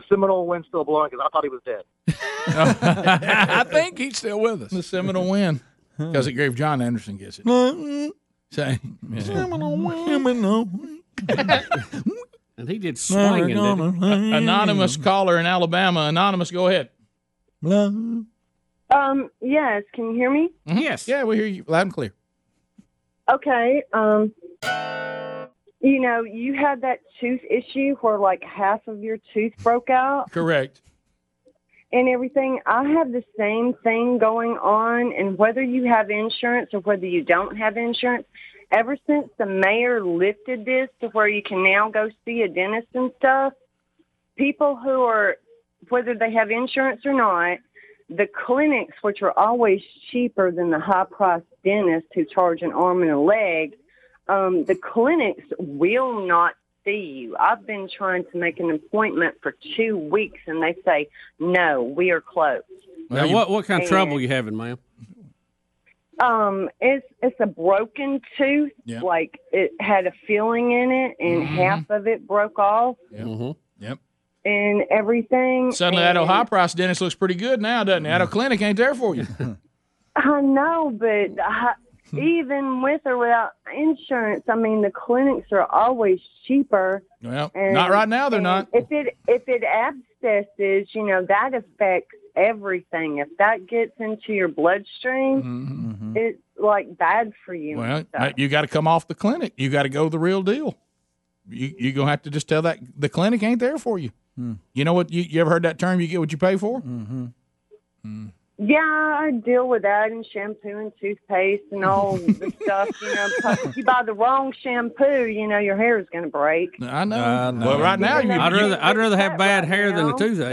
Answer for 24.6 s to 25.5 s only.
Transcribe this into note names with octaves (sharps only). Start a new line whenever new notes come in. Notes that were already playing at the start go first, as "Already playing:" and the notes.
D#3 A3 C4 F#5